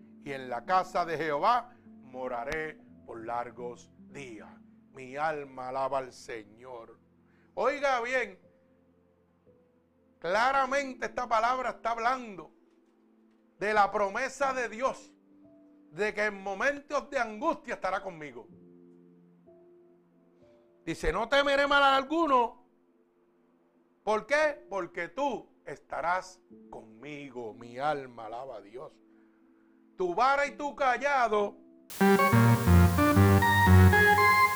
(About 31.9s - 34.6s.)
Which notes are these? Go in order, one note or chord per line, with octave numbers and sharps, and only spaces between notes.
G3
C#5
A#2
F2
D4
G2
A#5
F#2
G#4
C6